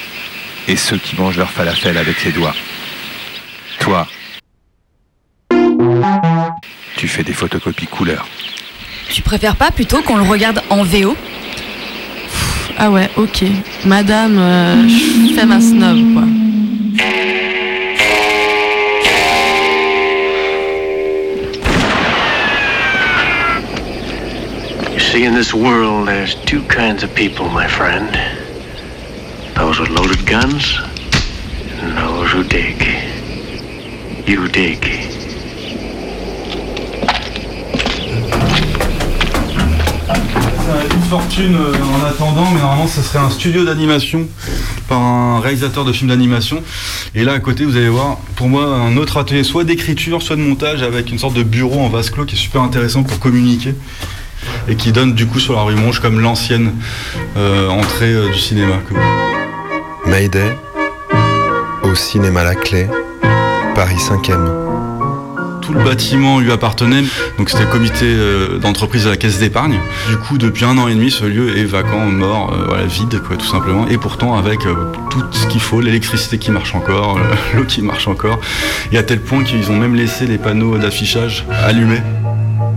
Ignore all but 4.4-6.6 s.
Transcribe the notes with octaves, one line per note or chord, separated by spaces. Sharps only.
B3 D#4 F4
B2 F4
G3 G#5
E3